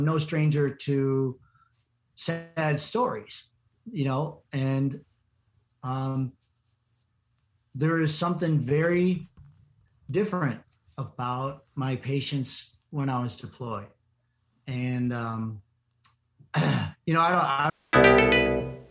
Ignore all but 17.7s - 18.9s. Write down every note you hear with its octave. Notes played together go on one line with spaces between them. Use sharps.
C2 B2 B3 E4
G4
A4
B4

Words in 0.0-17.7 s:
no stranger to sad stories you know, and um, there is something very different about my patients when I was deployed. And, um, you know, I don't, I